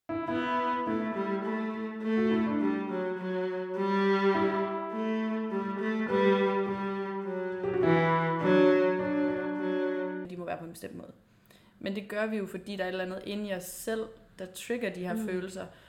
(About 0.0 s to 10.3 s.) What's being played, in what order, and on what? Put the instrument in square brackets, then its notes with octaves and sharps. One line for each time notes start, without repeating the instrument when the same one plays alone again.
[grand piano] E4
[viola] B3 [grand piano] E4
[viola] A3 [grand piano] E4
[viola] G3
A3
A3
[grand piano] F#4
E4
D4
[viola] G3
F#3
F#3
G3
[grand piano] E4
[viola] A3
G3
A3
[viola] G3 [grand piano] B4
[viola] G3 [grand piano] G4
[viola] F#3
[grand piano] G4
F#4
[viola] E3 [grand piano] E4
[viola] F#3 [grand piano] D4
[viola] F#3 [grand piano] D4
[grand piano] D4
[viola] F#3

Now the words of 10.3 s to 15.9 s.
at de må være på en bestemt måde. Men det gør vi jo, fordi der er et eller andet inde i os selv, der trigger de her Mm. følelser.